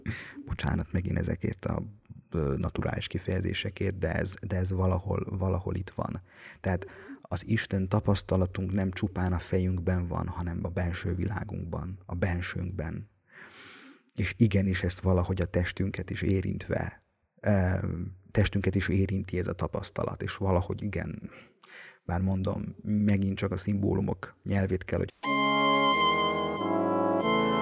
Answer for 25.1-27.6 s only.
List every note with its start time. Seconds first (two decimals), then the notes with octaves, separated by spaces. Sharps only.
25.25 C#3 G#3 C#4 C6
25.90 E2 D#3 G#3
26.57 G#2 F#3 C#4 E4
27.22 E2 C#3 E3 A3 C6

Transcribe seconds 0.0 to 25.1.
Bocsánat megint ezekért a naturális kifejezésekért, de ez, de ez valahol, valahol itt van. Tehát az Isten tapasztalatunk nem csupán a fejünkben van, hanem a belső világunkban, a bensőnkben. És igenis ezt valahogy a testünket is érintve testünket is érinti ez a tapasztalat, és valahogy igen, bár mondom, megint csak a szimbólumok nyelvét kell, hogy